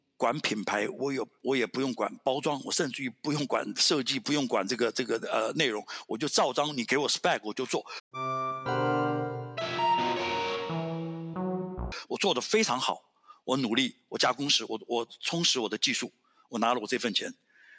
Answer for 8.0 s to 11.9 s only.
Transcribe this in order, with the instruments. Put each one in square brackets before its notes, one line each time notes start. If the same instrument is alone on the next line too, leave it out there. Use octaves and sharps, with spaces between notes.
[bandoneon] C3 D6
[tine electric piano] B2 G4 A#4 [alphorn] D3 [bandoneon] C5 F6 [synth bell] F#5 B5
[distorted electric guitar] F3 E5
A#5
B2 F3
A#4 C#5
[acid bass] E3
F#3
A#1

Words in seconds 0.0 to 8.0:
管品牌，我有我也不用管包装，我甚至于不用管设计，不用管这个这个呃内容，我就照章你给我 spec 我就做，